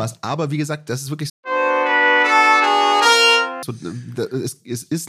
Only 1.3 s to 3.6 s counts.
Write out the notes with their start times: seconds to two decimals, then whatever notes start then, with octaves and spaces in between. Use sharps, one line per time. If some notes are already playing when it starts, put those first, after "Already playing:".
1.45 B3 D4 F#4 C5
1.84 B4
2.22 A4
2.61 G#4
3.00 C4 F4 A#4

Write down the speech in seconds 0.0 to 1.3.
was. Aber wie gesagt, das ist wirklich